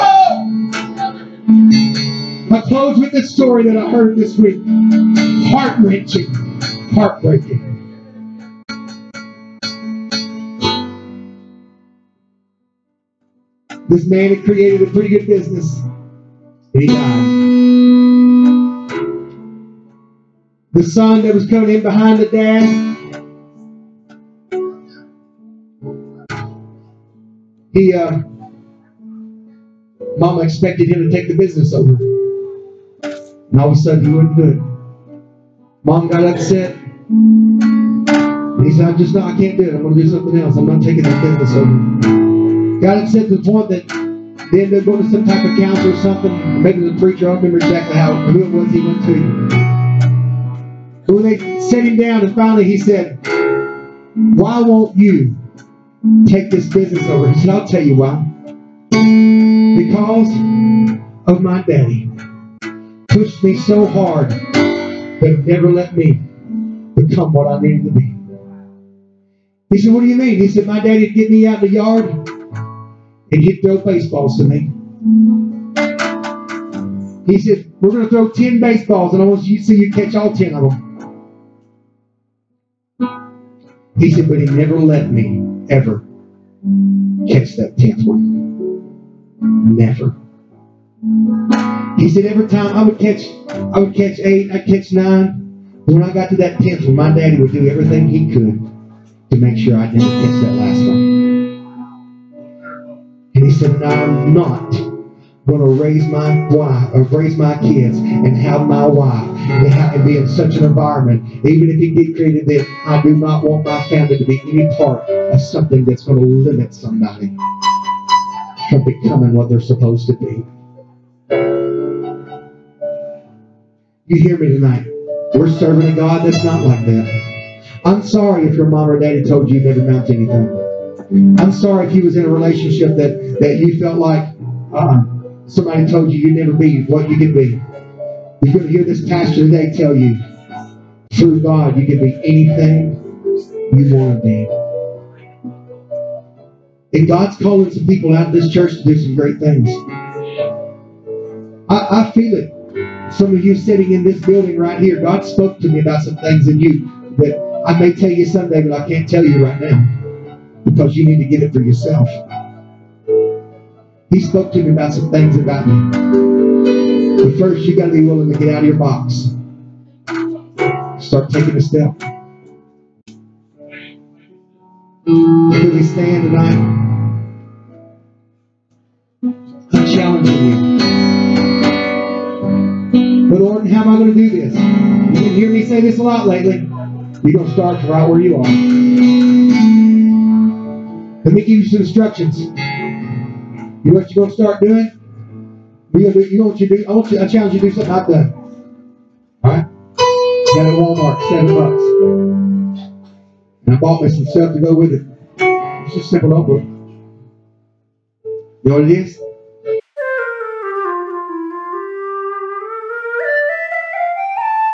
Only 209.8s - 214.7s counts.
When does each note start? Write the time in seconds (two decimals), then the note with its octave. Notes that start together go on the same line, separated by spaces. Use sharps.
209.97 D5
210.01 C5
210.18 A#4
210.41 A4
210.62 G4
210.74 G4
210.85 F4
211.06 G4
211.10 F4
211.28 E4
211.50 F4
211.73 G4
212.61 A4
212.89 A#4
213.20 E5
213.24 D5
213.49 E5
213.70 F5
213.74 E5
213.93 G5
213.97 F5
214.15 G5
214.37 A#5
214.41 A5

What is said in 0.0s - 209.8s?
I close with this story that I heard this week. Heart wrenching, heartbreaking. This man had created a pretty good business, and he died. The son that was coming in behind the dad. He, uh, Mama expected him to take the business over. And all of a sudden, he wouldn't do it. Mom got upset. He said, I'm just not, I can't do it. I'm going to do something else. I'm not taking that business over. Got upset to the point that then they'll go to some type of council or something. Maybe the preacher, I don't remember exactly how, who it was he went to. But when they set him down and finally he said, Why won't you take this business over? He said, I'll tell you why. Because of my daddy. Pushed me so hard, but never let me become what I needed to be. He said, What do you mean? He said, My daddy'd get me out in the yard and he'd throw baseballs to me. He said, We're going to throw 10 baseballs and I want you to see you catch all 10 of them. He said, But he never let me ever catch that 10th one. Never. He said, Every time I would catch, I would catch eight, I'd catch nine. But when I got to that 10th one, my daddy would do everything he could to make sure I didn't catch that last one. And he said, "No, I'm not to raise my wife or raise my kids and have my wife and, have, be in such an environment, even if it get created that I do not want my family to be any part of something that's going to limit somebody from becoming what they're supposed to be. You hear me tonight? We're serving a God that's not like that. I'm sorry if your mom or daddy told you you never amount to anything. I'm sorry if you was in a relationship that, that you felt like uh, somebody told you you'd never be what you could be. You're going to hear this pastor today tell you, through God, you can be anything you want to be. And God's calling some people out of this church to do some great things. I, I feel it. Some of you sitting in this building right here, God spoke to me about some things in you that I may tell you someday, but I can't tell you right now because you need to get it for yourself. He spoke to me about some things about you. But first, you got to be willing to get out of your box. Start taking a step. Could we stand tonight? I'm challenging you. But Lord, how am I going to do this? You didn't hear me say this a lot lately. You're going to start right where you are. Let me give you some instructions. You know what you're to start doing? You know, you know what you do? I want you. I challenge you to do something I've done. All right? Got at Walmart, seven bucks, and I bought me some stuff to go with it. It's just a simple notebook. You know what it is?